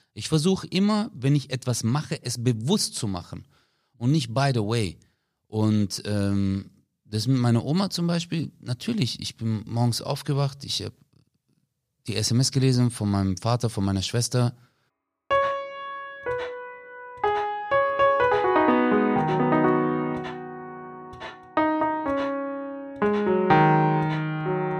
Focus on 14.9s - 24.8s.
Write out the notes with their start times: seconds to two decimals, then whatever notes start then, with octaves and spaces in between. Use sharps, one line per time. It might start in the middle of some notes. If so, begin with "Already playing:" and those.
15.31 C#5
16.26 B4
17.24 G#4
17.71 C#5
17.99 C#5
18.20 B4
18.31 G#4
18.44 F#4
18.56 D#4
18.68 B3
18.91 G#3
19.16 D#3
19.28 F#3
19.40 B3
19.52 D#4
19.64 F#4
21.57 D#4
21.81 D#4
22.06 C#4
23.02 G#3
23.26 F#3
23.50 D#3
24.46 F#3